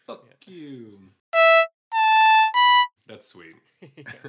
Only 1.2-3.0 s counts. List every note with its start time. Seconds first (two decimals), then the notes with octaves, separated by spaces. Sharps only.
1.34 E5
1.94 A5
2.55 B5